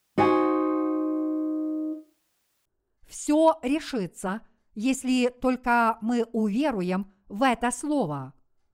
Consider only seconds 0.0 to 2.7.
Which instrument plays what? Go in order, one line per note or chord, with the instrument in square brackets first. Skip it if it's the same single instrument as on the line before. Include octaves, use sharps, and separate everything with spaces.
[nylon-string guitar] D#4 F#4 C5 G#5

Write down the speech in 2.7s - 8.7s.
Все решится, если только мы уверуем в это Слово.